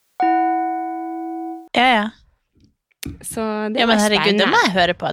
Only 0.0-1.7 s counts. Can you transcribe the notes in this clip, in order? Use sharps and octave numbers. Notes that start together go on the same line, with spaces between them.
E4 F#5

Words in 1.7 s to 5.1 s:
Ja, ja. Så det ja men herregud, det må jeg høre på.